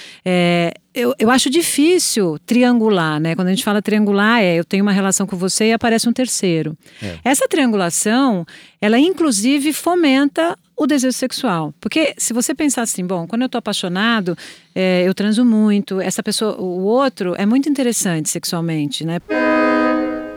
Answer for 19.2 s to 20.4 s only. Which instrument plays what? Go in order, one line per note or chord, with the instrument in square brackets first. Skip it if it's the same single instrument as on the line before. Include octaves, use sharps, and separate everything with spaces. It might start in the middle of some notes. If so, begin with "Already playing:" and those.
[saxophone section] B3 C4 D#4 G#4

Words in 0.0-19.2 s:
É, eu, eu acho difícil triangular, né? Quando a gente fala triangular, é eu tenho uma relação com você e aparece um terceiro. É. Essa triangulação, ela inclusive fomenta o desejo sexual. Porque se você pensar assim, bom, quando eu estou apaixonado, é, eu transo muito, essa pessoa, o outro é muito interessante sexualmente, né?